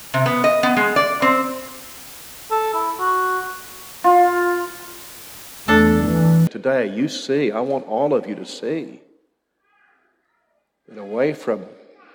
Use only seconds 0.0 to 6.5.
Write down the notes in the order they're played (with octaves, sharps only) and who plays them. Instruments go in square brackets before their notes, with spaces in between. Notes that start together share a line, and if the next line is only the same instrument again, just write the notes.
[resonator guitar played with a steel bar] C3
B3
D#5
B3
G#3
D5
C4
[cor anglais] A4
E4
F#4
[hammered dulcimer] F4
[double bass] E2 A3 [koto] D4 A4 A5
[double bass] E3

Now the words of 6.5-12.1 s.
today, you see, I want all of you to see that away from,